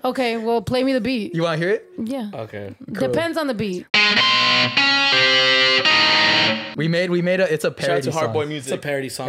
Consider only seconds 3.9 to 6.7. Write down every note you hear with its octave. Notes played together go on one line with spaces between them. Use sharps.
G#3
B2 C6
C#4
G4 C5
A2 D#4